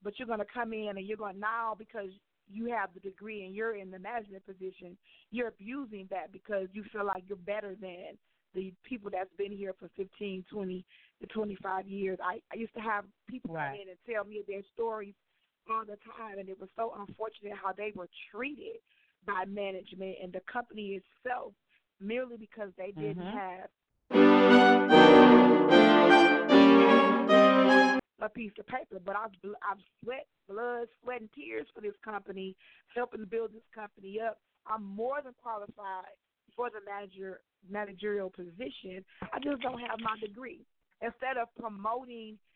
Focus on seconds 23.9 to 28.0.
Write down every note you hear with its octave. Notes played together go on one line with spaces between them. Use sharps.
G3 B3 D4
F#5
D#3 F#3 B3 D4 G5
F3 A3 D4 G5
G5
G3 A#3 C#4 D5
C#5
G3 C4 D#5
G#5